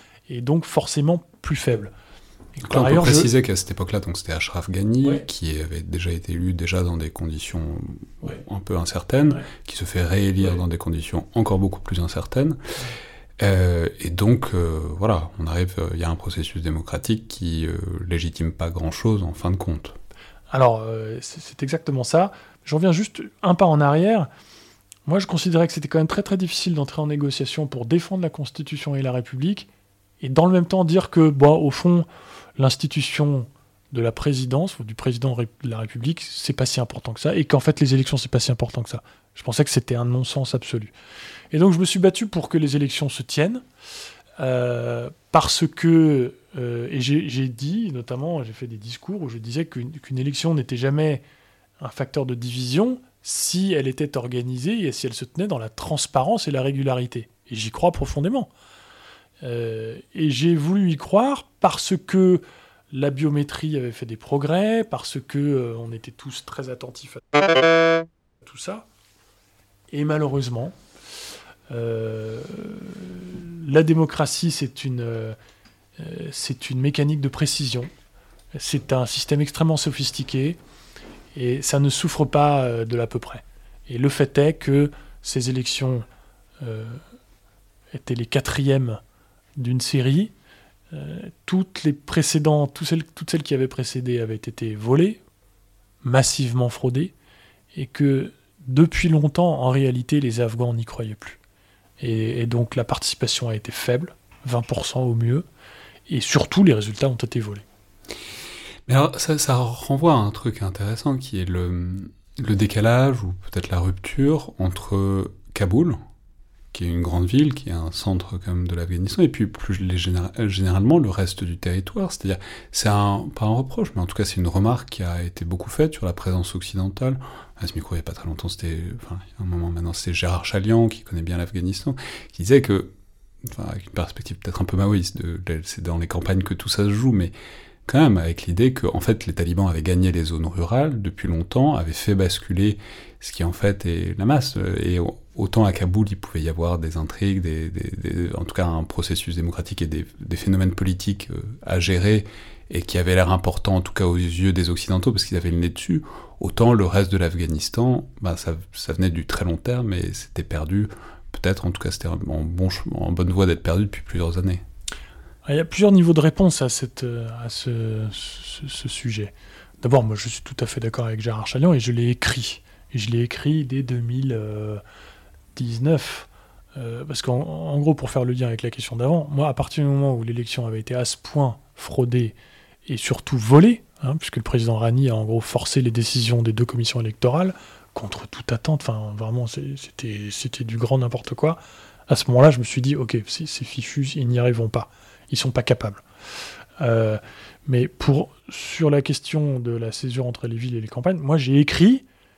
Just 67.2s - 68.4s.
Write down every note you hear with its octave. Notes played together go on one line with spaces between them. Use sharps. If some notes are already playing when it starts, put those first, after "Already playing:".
D3
G3
E3
C3
E3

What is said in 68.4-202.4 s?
tout ça. Et malheureusement, euh, la démocratie, c'est une, c'est une mécanique de précision. C'est un système extrêmement sophistiqué et ça ne souffre pas de l'à peu près. Et le fait est que ces élections euh, étaient les quatrièmes d'une série. Euh, toutes les précédentes, toutes celles, qui avaient précédé avaient été volées, massivement fraudées, et que depuis longtemps, en réalité, les Afghans n'y croyaient plus. Et, donc la participation a été faible, 20% au mieux, et surtout les résultats ont été volés. Mais ça renvoie à un truc intéressant qui est le, le décalage ou peut-être la rupture entre Kaboul, qui est une grande ville, qui est un centre même de l'Afghanistan, et puis plus généra- généralement le reste du territoire. C'est-à-dire, c'est un, pas un reproche, mais en tout cas c'est une remarque qui a été beaucoup faite sur la présence occidentale. À ce micro, il n'y a pas très longtemps, c'était, enfin, un moment maintenant, c'était Gérard Chalian, qui connaît bien l'Afghanistan, qui disait que, enfin, avec une perspective peut-être un peu maoïste, c'est dans les campagnes que tout ça se joue, mais quand même avec l'idée que en fait les talibans avaient gagné les zones rurales depuis longtemps, avaient fait basculer ce qui en fait est la masse. Et autant à Kaboul il pouvait y avoir des intrigues, en tout cas un processus démocratique et des, phénomènes politiques euh, à gérer et qui avaient l'air importants en tout cas aux yeux des occidentaux parce qu'ils avaient le nez dessus. Autant le reste de l'Afghanistan, bah, ça, venait du très long terme et c'était perdu. Peut-être, en tout cas, c'était en bonne voie d'être perdu depuis plusieurs années. Il y a plusieurs niveaux de réponse à, cette, euh, à ce, sujet. D'abord, moi je suis tout à fait d'accord avec Gérard Chalian et je l'ai écrit. Et je l'ai écrit dès 2019. Euh, parce qu'en en gros, pour faire le lien avec la question d'avant, moi, à partir du moment où l'élection avait été à ce point fraudée et surtout volée, hein, puisque le président Rani a en gros forcé les décisions des deux commissions électorales, contre toute attente, enfin vraiment, c'était du grand n'importe quoi. À ce moment-là, je me suis dit, ok, c'est fichu, ils n'y arriveront pas ils sont pas capables. Euh, mais pour sur la question de la césure entre les villes et les campagnes, moi j'ai écrit